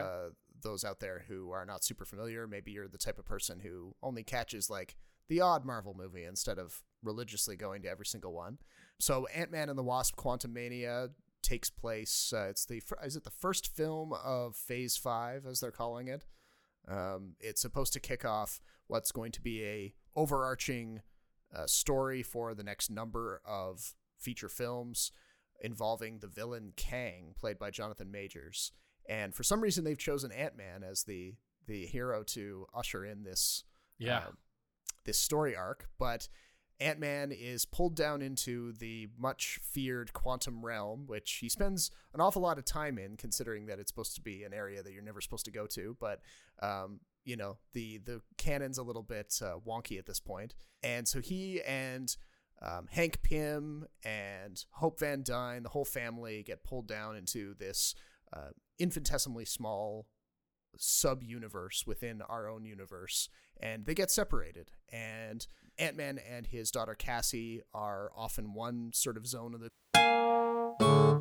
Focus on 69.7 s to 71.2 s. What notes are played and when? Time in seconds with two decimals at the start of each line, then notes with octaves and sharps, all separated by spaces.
69.94 A#3 F5 G#5
70.80 A2 D3 G#4 C#6